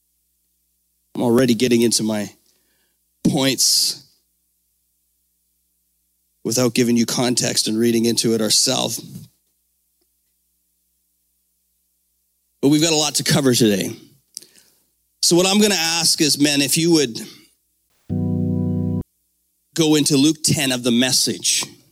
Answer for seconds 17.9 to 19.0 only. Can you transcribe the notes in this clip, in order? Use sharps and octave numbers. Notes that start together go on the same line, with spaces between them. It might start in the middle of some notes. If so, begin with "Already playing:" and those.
G2 D#3 F#3 B3